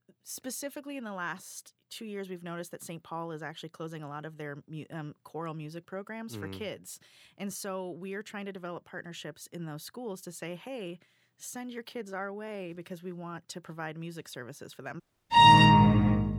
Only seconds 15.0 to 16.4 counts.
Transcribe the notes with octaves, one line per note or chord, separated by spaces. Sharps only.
A#1 G#2 D#3 A#5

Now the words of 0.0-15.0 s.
specifically in the last two years, we've noticed that St. Paul is actually closing a lot of their mu- um, choral music programs for kids. And so we are trying to develop partnerships in those schools to say, hey, send your kids our way because we want to provide music services for them.